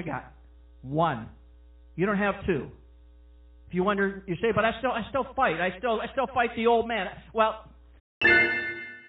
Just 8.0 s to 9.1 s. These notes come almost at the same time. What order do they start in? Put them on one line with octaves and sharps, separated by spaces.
E7 A6 C7 F#6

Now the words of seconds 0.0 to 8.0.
got. One. You don't have two. If you wonder, you say, but I still, I still fight. I still, I still fight the old man. Well,